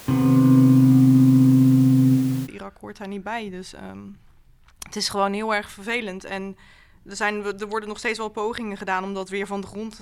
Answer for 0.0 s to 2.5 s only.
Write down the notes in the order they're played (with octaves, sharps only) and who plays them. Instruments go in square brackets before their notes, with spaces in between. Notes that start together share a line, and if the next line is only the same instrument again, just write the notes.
[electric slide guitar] C3 D#3 B3